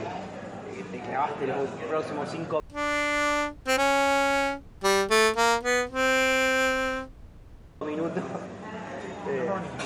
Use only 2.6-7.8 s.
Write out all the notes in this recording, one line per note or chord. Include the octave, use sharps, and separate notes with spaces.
D4
C4
C#4
G3
A3
A#3
B3
C4